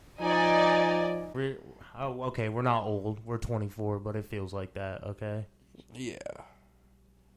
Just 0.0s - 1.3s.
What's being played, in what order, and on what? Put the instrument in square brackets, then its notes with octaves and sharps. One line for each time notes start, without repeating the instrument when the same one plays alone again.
[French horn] F3 [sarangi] D#4 [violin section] D5 D#5 G#5